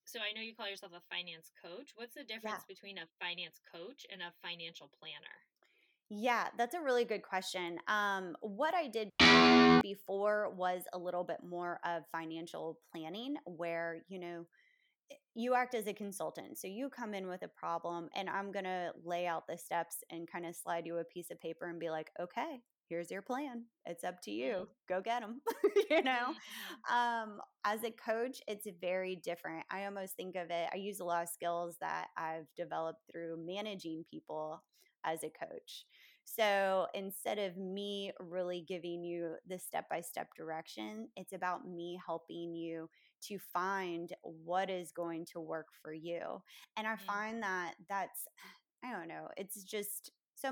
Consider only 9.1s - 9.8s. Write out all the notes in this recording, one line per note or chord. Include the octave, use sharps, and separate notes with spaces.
E2